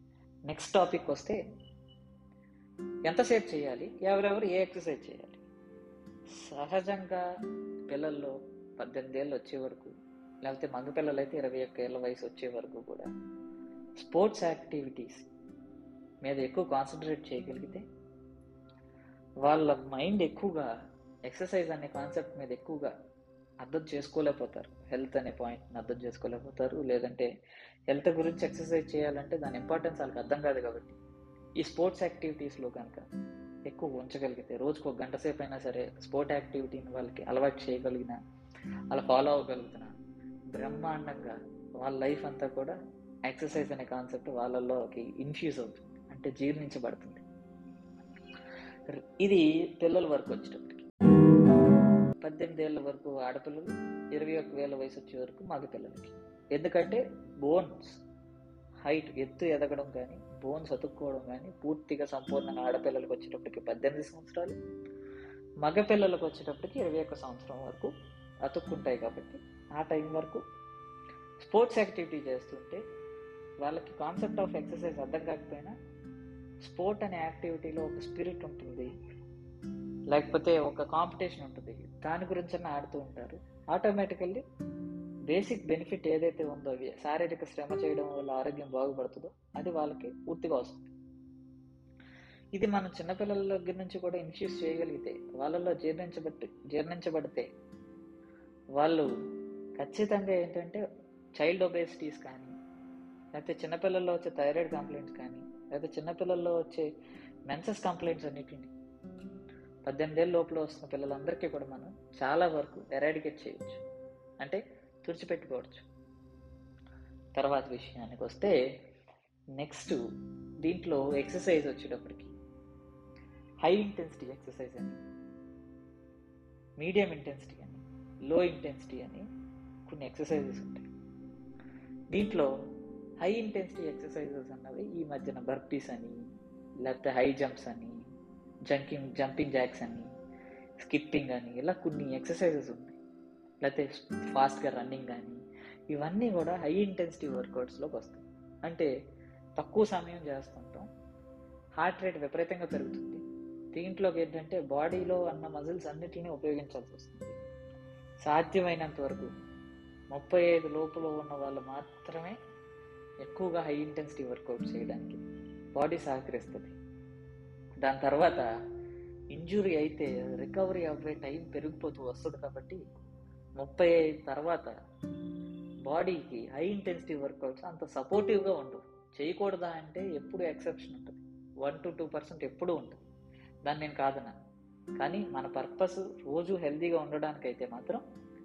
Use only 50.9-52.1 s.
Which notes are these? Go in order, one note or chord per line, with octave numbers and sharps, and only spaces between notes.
D#3 E3 G3 A#3 B3
C#3 B3 D#4 G4 E5
C#3 G#3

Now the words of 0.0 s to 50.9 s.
నెక్స్ట్ టాపిక్ వస్తే ఎంతసేపు చేయాలి? ఎవరెవరు ఏ ఎక్సర్సైజ్ చేయాలి? సహజంగా పిల్లల్లో పద్దెనిమిది ఏళ్ళు వచ్చే వరకు లేకపోతే మగ పిల్లలు అయితే ఇరవై ఒక్క ఏళ్ళ వయసు వచ్చే వరకు కూడా స్పోర్ట్స్ యాక్టివిటీస్ మీద ఎక్కువ కాన్సన్ట్రేట్ చేయగలిగితే వాళ్ళ మైండ్ ఎక్కువగా ఎక్సర్సైజ్ అనే కాన్సెప్ట్ మీద ఎక్కువగా అర్థం చేసుకోలేకపోతారు. హెల్త్ అనే పాయింట్ని అర్థం చేసుకోలేకపోతారు. లేదంటే హెల్త్ గురించి ఎక్సర్సైజ్ చేయాలంటే దాని ఇంపార్టెన్స్ వాళ్ళకి అర్థం కాదు కాబట్టి. ఈ స్పోర్ట్స్ యాక్టివిటీస్లో కనుక ఎక్కువ ఉంచగలిగితే రోజుకు ఒక గంట సేపు అయినా సరే స్పోర్ట్ యాక్టివిటీని వాళ్ళకి అలవాటు చేయగలిగిన అలా ఫాలో అవ్వగలుగుతున్నా బ్రహ్మాండంగా వాళ్ళ లైఫ్ అంతా కూడా ఎక్సర్సైజ్ అనే కాన్సెప్ట్ వాళ్ళలోకి ఇన్ఫ్యూజ్ అవుతుంది. అంటే జీర్ణించబడుతుంది. ఇది పిల్లల వరకు వచ్చేటప్పటికి.